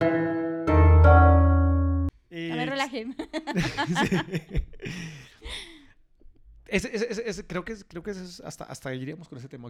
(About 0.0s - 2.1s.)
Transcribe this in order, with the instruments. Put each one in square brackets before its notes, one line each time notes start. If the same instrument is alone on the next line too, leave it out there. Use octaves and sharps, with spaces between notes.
[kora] E3
[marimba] E2 [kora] D#3 A4
[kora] C#4 [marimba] D5 F#5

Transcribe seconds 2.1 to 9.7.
Ya me Eh, relajé. Creo que, creo que es hasta, hasta ahí iríamos con ese tema.